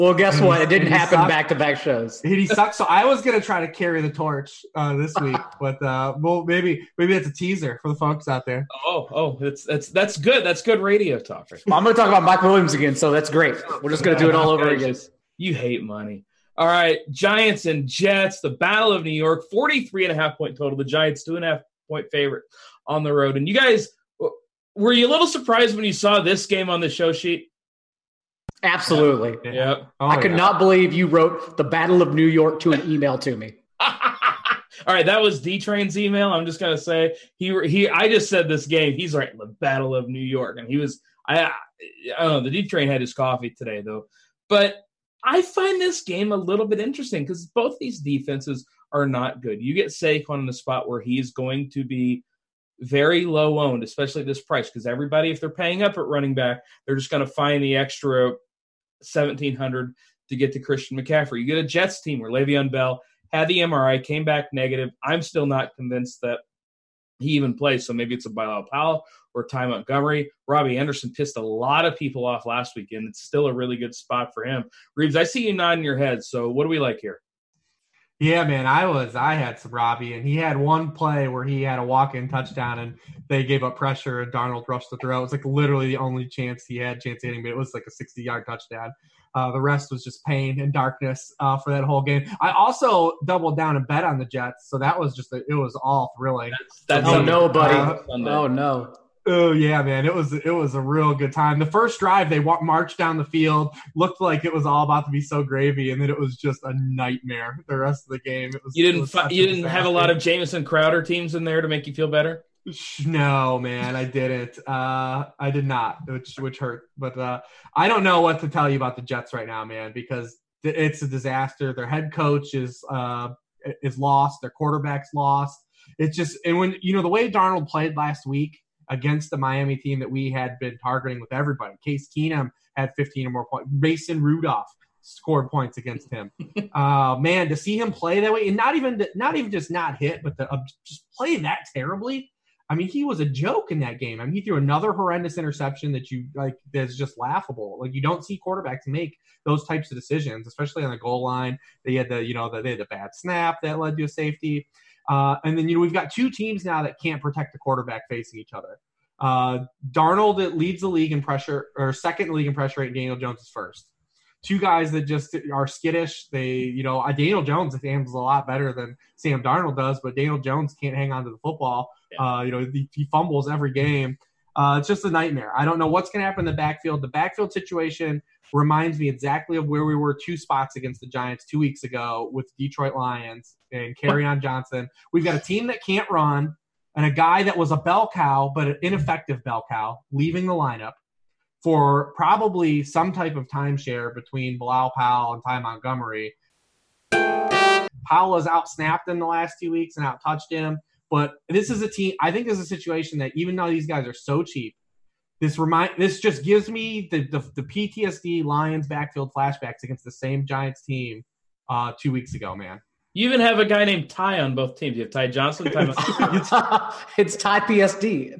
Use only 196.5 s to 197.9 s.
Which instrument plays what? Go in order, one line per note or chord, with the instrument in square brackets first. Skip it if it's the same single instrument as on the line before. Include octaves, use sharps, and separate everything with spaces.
[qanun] G#3 A3 F4 [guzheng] G5
[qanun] G3 F#4 D#5 [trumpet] G4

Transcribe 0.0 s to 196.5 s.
Well, guess what? It didn't happen back to back shows. he sucks. So I was gonna try to carry the torch uh, this week, but uh, well, maybe maybe it's a teaser for the folks out there. Oh, oh, that's that's that's good. That's good radio talk. Right I'm gonna talk about Mike Williams again, so that's great. We're just gonna do it all over again. You hate money. All right, Giants and Jets, the Battle of New York, 43 and a half point total. The Giants two and a half point favorite on the road. And you guys were you a little surprised when you saw this game on the show sheet? Absolutely. Yeah. Oh, I could yeah. not believe you wrote the Battle of New York to an email to me. All right, that was D Train's email. I'm just gonna say he he. I just said this game. He's right. The Battle of New York, and he was. I I don't know. The D Train had his coffee today though, but I find this game a little bit interesting because both these defenses are not good. You get Saquon in a spot where he's going to be very low owned, especially at this price, because everybody, if they're paying up at running back, they're just going to find the extra seventeen hundred to get to Christian McCaffrey. You get a Jets team where Le'Veon Bell had the MRI, came back negative. I'm still not convinced that he even plays. So maybe it's a Bilal Powell or Ty Montgomery. Robbie Anderson pissed a lot of people off last weekend. It's still a really good spot for him. Reeves, I see you nodding your head. So what do we like here? Yeah, man, I was I had some Robby, and he had one play where he had a walk-in touchdown, and they gave up pressure, and Darnold rushed the throw. It was like literally the only chance he had chance hitting, but it was like a sixty-yard touchdown. Uh, the rest was just pain and darkness uh, for that whole game. I also doubled down and bet on the Jets, so that was just a, it was all thrilling. That's, that's oh no, buddy! Uh, oh no! Oh yeah, man! It was it was a real good time. The first drive, they walked, marched down the field, looked like it was all about to be so gravy, and then it was just a nightmare. The rest of the game, it was. You didn't was you didn't have a lot of Jamison Crowder teams in there to make you feel better. No, man, I didn't. Uh, I did not, which which hurt. But uh, I don't know what to tell you about the Jets right now, man, because it's a disaster. Their head coach is uh, is lost. Their quarterback's lost. It's just and when you know the way Darnold played last week against the Miami team that we had been targeting with everybody. Case Keenum had 15 or more points. Mason Rudolph scored points against him. uh, man, to see him play that way and not even not even just not hit, but to uh, just play that terribly. I mean, he was a joke in that game. I mean, he threw another horrendous interception that you like that's just laughable. Like you don't see quarterbacks make those types of decisions, especially on the goal line. They had the you know the, they had a bad snap that led to a safety. Uh, and then you know we've got two teams now that can't protect the quarterback facing each other. Uh, Darnold leads the league in pressure, or second league in pressure rate. Daniel Jones is first. Two guys that just are skittish. They, you know, uh, Daniel Jones handles a lot better than Sam Darnold does, but Daniel Jones can't hang on to the football. Yeah. Uh, you know, he, he, fumbles every game. Uh, it's just a nightmare. I don't know what's going to happen in the backfield. The backfield situation reminds me exactly of where we were two spots against the Giants two weeks ago with Detroit Lions and Kerryon Johnson. We've got a team that can't run and a guy that was a bell cow, but an ineffective bell cow, leaving the lineup for probably some type of timeshare between Bilal Powell and Ty Montgomery.